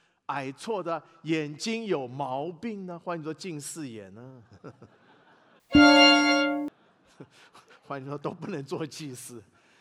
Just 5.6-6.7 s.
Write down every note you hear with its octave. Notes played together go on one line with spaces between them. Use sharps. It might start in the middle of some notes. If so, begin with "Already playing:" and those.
D4 C#5 F5 F6